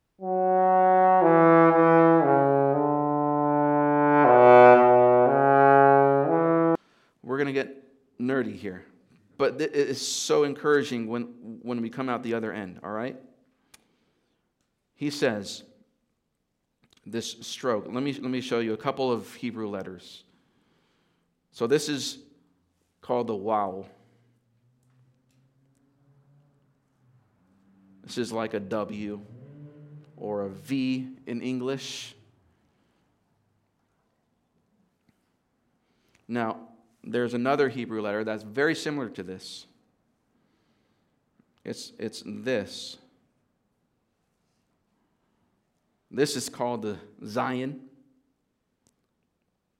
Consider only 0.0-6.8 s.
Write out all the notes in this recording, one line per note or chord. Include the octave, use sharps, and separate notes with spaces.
F#3
E3
E3
C#3
D3
B2
B2
C#3
E3